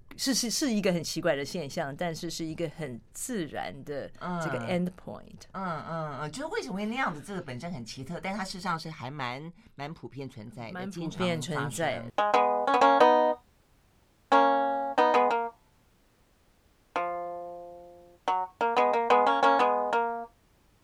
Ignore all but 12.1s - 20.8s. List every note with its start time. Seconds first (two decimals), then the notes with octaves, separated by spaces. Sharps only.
12.18 G#3
12.34 G#3 B3
12.67 C#4
12.74 B3
12.81 A#3 C#4
13.00 B3 D#4
14.32 A#3 C#4
14.98 B3 D#4
15.14 G#3 B3
15.31 A#3
16.96 F3
18.28 F#3
18.61 A#3
18.77 G#3 B3
18.93 A#3
19.10 G#3 B3
19.26 A#3 C#4
19.43 A#3 C#4
19.59 G#3 B3
19.93 A#3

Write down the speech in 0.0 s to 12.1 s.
是是是一个很奇怪的现象，但是是一个很自然的 这个 end point。嗯嗯嗯，就是为什么会那样子？这个本身很奇特，但它事实上是还蛮蛮普遍存在的，蛮普遍存在。